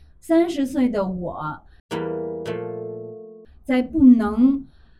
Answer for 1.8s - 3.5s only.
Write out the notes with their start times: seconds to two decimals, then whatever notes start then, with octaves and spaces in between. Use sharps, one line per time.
1.91 E2 E3 G3 A#3
2.46 A#2 F3 A3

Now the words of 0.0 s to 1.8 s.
三十岁的我，